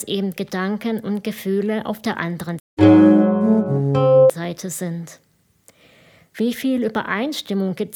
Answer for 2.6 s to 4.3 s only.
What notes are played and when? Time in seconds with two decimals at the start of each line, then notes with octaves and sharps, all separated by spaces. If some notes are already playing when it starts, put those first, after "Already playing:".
2.79 G#2 F#3 G#3 D#4
3.42 A3
3.67 C#3
3.95 C4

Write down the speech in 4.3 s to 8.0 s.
Seite sind. Wie viel Übereinstimmung gibt